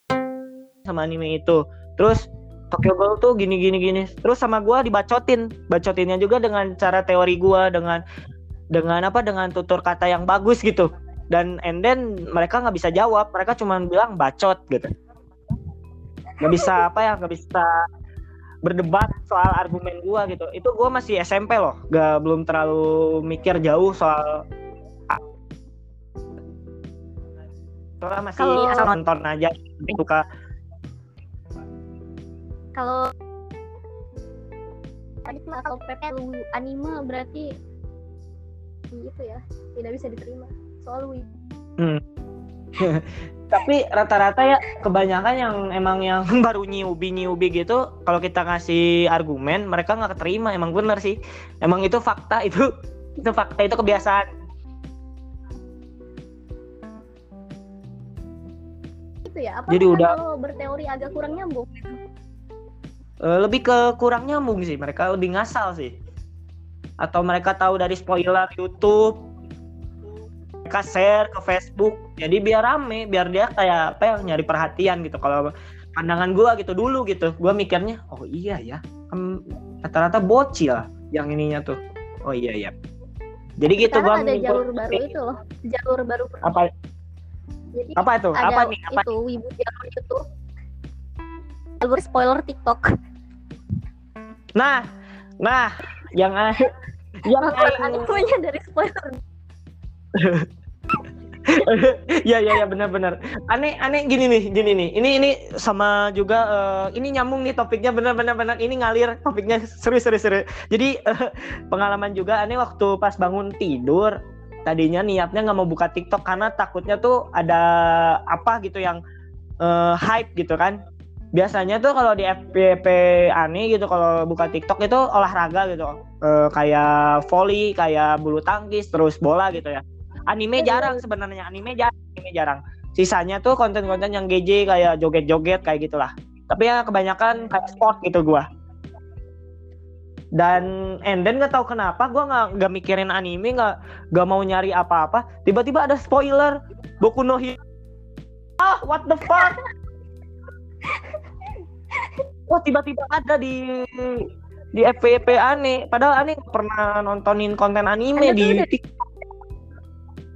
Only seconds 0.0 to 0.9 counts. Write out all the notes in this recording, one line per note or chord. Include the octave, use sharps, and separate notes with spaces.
C4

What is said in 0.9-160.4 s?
sama anime itu. Terus Tokyo Ghoul tuh gini gini gini. Terus sama gua dibacotin. Bacotinnya juga dengan cara teori gua dengan dengan apa dengan tutur kata yang bagus gitu. Dan and then mereka nggak bisa jawab. Mereka cuma bilang bacot gitu. Nggak bisa apa ya nggak bisa berdebat soal argumen gua gitu. Itu gua masih SMP loh. Gak belum terlalu mikir jauh soal soalnya masih Kalau- asal nonton aja. Suka kalau kalau lu anime berarti gitu ya tidak bisa diterima. Soal wi tapi rata-rata ya kebanyakan yang emang yang baru newbie newbie gitu kalau kita ngasih argumen mereka nggak keterima emang bener sih. Emang itu fakta itu itu fakta itu kebiasaan. Itu ya apa Jadi udah- kalau berteori agak kurang nyambung gitu Eh, lebih ke kurang nyambung sih mereka lebih ngasal sih. Atau mereka tahu dari spoiler YouTube mereka share ke Facebook. Jadi biar rame biar dia kayak apa ya nyari perhatian gitu. Kalau pandangan gua gitu dulu gitu gua mikirnya oh iya ya kan rata-rata bocil yang ininya tuh. Oh iya ya jadi gitu gua sekarang ada menyimpul- jalur baru itu loh jalur baru apa? Jadi apa itu? ada apa nih? Apa itu wibu jalur itu jalur spoiler TikTok nah nah yang a- yang aing- animenya dari spoiler. Ya ya ya benar-benar. Aneh aneh gini nih gini nih. Ini ini sama juga eh, ini nyambung nih topiknya benar-benar benar ini ngalir topiknya. Serius serius serius jadi eh, pengalaman juga aneh waktu pas bangun tidur tadinya niatnya nggak mau buka TikTok karena takutnya tuh ada apa gitu yang eh, hype gitu kan biasanya tuh kalau di FPP aneh gitu kalau buka TikTok itu olahraga gitu. Eh, kayak volley kayak bulu tangkis terus bola gitu ya. Anime jarang sebenarnya anime jarang anime jarang. Sisanya tuh konten-konten yang GJ kayak joget-joget kayak gitulah. Tapi ya kebanyakan kayak sport gitu gua. Dan and then nggak tahu kenapa gua nggak nggak mikirin anime nggak nggak mau nyari apa-apa tiba-tiba ada spoiler. Boku no Hero. Ah what the fuck wah tiba-tiba ada di di FVP aneh padahal nggak pernah nontonin konten anime Anda di udah- TikTok